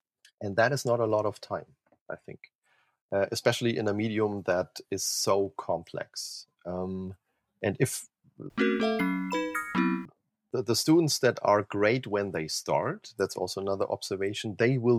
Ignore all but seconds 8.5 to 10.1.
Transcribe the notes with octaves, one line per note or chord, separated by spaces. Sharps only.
A3 C4 C#4 F#4 A#4
A3 A4 E5 F5
F#3 C#4 C7
D#4 B4 B5 E7
D#6 F6 G#6 A#6 C#7
F#3 B3 C4 E4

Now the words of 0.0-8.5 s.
And that is not a lot of time, I think, uh, especially in a medium that is so complex. Um, and if